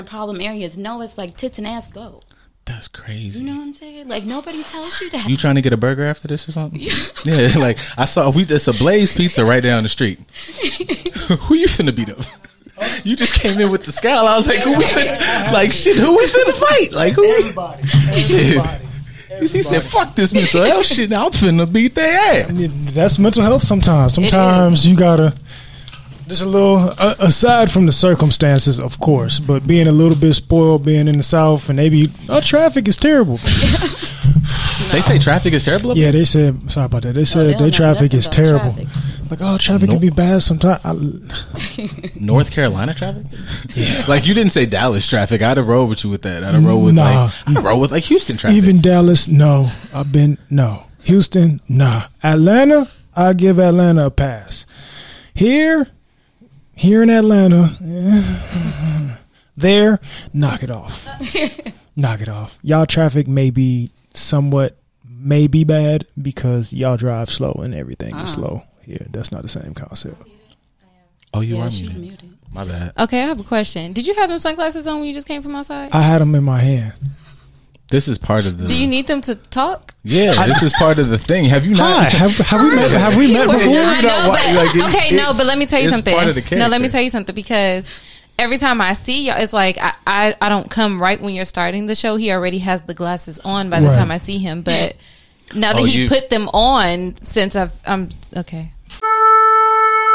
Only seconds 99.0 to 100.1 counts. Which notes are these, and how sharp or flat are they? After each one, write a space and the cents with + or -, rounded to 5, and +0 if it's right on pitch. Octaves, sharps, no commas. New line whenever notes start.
A4 +0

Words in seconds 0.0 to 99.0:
problem areas. No, it's like tits and ass go. That's crazy. You know what I'm saying? Like, nobody tells you that. You trying to get a burger after this or something? yeah, like I saw we it's a Blaze Pizza right down the street. who you finna beat up? You just came in with the scowl. I was like, who we finna, like shit? Who we finna fight? Like who? We, Everybody. Everybody. he said, "Fuck this mental health shit." Now I'm finna beat their ass. That's mental health sometimes. Sometimes you gotta. Just a little uh, aside from the circumstances, of course, but being a little bit spoiled, being in the south, and maybe oh, traffic is terrible. They say traffic is terrible. up yeah, they said sorry about that. They said Oh, they their traffic is terrible. traffic. Like oh, traffic can be bad sometimes. I, North Carolina traffic? yeah. Like you didn't say Dallas traffic. I'd have rolled with you with that. I'd have rolled with Nah. like I'd have rolled with like Houston traffic. even Dallas, no. I've been no. Houston, nah. Atlanta, I give Atlanta a pass. Here, here in Atlanta, eh, there, knock it off. knock it off. Y'all traffic may be somewhat may be bad because y'all drive slow and everything is slow. Here, that's not the same concept. oh, you yeah, are muted. muted. My bad. Okay, I have a question. Did you have them sunglasses on when you just came from outside? I had them in my hand. This is part of the. Do you need them to talk? yeah, this is part of the thing. Have you Hi, not? have, have we met? Have we met I before? know, but like, it- okay, no, but let me tell you it's something. part of the no, let me tell you something because every time I see y'all, it's like I, I I don't come right when you're starting the show. He already has the glasses on by the Right. time I see him, but now that Oh, he you- put them on, since I've I'm okay.